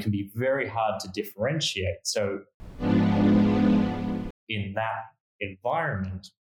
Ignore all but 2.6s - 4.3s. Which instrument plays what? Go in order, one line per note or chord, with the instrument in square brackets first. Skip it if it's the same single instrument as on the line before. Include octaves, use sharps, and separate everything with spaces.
[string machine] G#2 F3 G#3 B3 D4